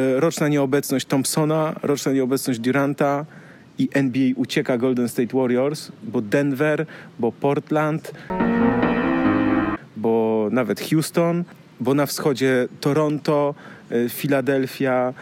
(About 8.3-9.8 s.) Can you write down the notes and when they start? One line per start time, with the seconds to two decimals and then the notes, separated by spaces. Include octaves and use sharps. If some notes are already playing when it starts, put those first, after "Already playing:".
Already playing: F#3 A3
8.40 A#1 A#3
8.60 A#2 C4
8.72 B3
8.83 A#1
8.97 B3
9.03 E3 C4
9.25 G#2
9.46 E3